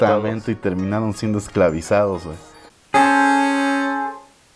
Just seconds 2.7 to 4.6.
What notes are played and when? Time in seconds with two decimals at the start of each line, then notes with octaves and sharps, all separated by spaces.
2.94 C#4 G#4 A4 C5